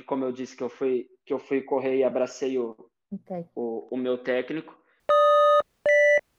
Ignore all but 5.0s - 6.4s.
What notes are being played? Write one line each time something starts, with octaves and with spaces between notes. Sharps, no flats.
D5 D#6
D5 B6